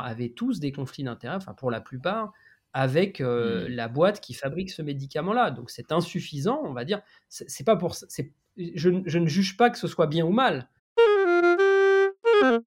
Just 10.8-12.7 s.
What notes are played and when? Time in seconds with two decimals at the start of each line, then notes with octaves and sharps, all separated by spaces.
10.98 A#4
11.06 G#4
11.16 G4
11.25 F4
11.41 F4
11.58 G4
12.26 A#4
12.34 G#4
12.42 C4
12.50 A#3